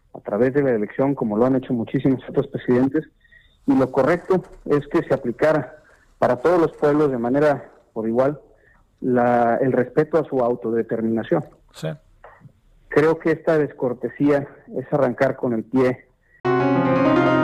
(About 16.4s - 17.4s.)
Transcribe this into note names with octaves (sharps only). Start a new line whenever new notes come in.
C3 F#4
C3 C#4
F3
C4
F3
C#4
C3 D#4
F4
C3
D#4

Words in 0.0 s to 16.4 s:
a través de la elección, como lo han hecho muchísimos otros presidentes, y lo correcto es que se aplicara para todos los pueblos de manera por igual la, el respeto a su autodeterminación. Sí. Creo que esta descortesía es arrancar con el pie